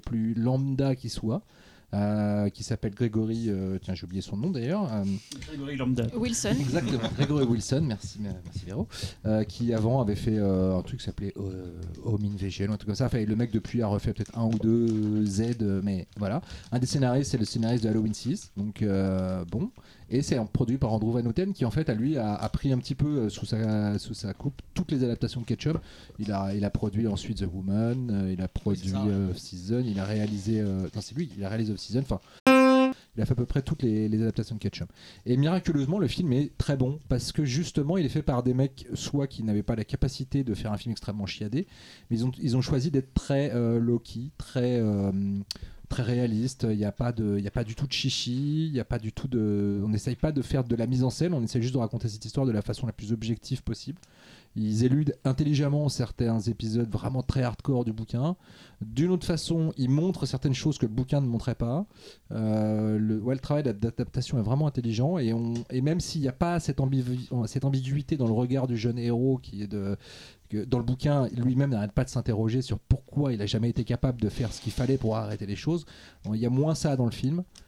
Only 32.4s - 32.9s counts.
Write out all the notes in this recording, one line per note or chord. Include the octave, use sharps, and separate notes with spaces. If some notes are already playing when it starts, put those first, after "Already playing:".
C4